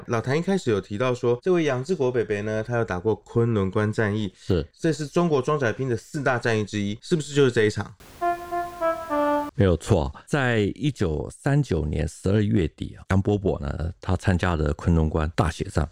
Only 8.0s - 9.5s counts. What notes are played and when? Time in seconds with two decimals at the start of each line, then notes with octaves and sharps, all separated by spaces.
8.22 F4
8.52 F4
8.81 E4
9.11 D4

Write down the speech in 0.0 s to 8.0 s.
老谭一开始有提到说，这位杨志国北北呢，他有打过昆仑关战役，是，这是中国装甲兵的四大战役之一，是不是就是这一场？